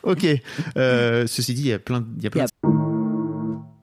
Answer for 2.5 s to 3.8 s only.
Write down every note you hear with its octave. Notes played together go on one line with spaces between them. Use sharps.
A2 D#3